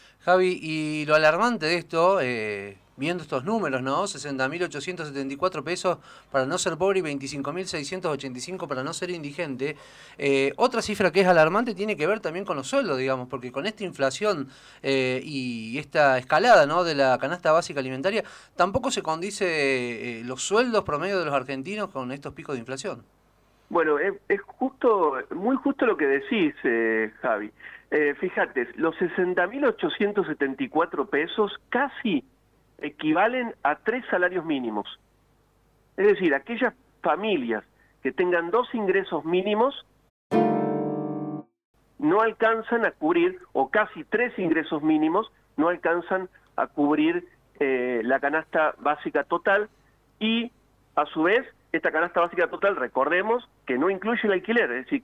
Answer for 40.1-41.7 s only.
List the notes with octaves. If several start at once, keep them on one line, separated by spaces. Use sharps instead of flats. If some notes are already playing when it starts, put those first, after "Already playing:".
D3 D#3 G3 A3 D#4 F4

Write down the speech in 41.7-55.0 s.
no alcanzan a cubrir, o casi tres ingresos mínimos, no alcanzan a cubrir eh, la canasta básica total y a su vez esta canasta básica total, recordemos que no incluye el alquiler, es decir,